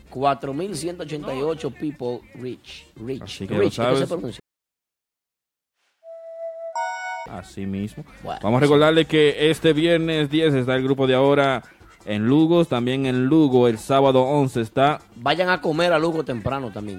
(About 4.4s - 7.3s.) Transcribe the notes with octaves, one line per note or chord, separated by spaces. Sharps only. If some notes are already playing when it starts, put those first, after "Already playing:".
E5
F#5 A#5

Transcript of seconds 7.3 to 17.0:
Así mismo. Bueno. Vamos a recordarle que este viernes 10 está el grupo de ahora en Lugos. También en Lugo el sábado 11 está Vayan a comer a Lugo temprano también.